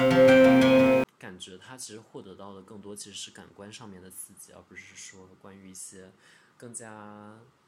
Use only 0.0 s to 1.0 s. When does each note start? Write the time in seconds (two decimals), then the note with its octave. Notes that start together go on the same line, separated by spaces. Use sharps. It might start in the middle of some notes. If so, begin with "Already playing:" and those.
Already playing: C3 F5
0.11 F3
0.28 C3 G5
0.44 A#3
0.61 C3 G#5
0.79 C3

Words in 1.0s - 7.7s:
感觉，他其实获得到的更多其实是感官上面的刺激，而不是说关于一些更加